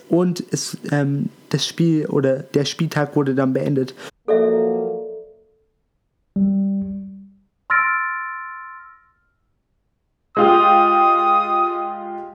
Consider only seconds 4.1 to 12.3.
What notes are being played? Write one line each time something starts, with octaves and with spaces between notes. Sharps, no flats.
F3 F#3 A#3 A4 D5 E5
G3
C6 E6 F6 A6 A#6 D7
G#3 F4 G4 D#6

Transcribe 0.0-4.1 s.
Und es, ähm, das Spiel oder der Spieltag wurde dann beendet